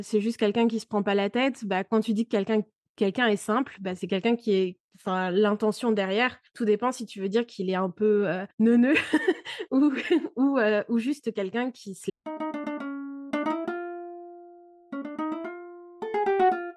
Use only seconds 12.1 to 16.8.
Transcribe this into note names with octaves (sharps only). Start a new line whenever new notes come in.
D#4
D#4
D4
D4
C#4
D4
D#4
E4
F4
C#4
D4
D#4
E4
F4
A4
G#4
G4
F#4
F4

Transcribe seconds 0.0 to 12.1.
c'est juste quelqu'un qui se prend pas la tête. Bah, quand tu dis que quelqu'un quelqu'un est simple, bah, c'est quelqu'un qui est, enfin, l'intention derrière. Tout dépend si tu veux dire qu'il est un peu euh, neuneux ou ou, euh, ou juste quelqu'un qui se